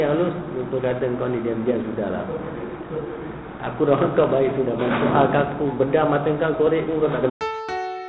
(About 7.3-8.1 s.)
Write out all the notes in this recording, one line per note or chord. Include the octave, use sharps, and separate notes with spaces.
A4
F#4